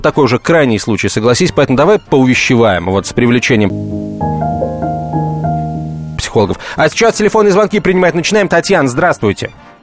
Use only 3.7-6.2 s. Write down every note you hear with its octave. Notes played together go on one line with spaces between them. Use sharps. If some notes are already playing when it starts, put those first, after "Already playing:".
Already playing: G#1 G#2
G#2
D#2 G#5
F5
D#2
C5
D#3 F5
D#3 G#5
D#2 F5
D#3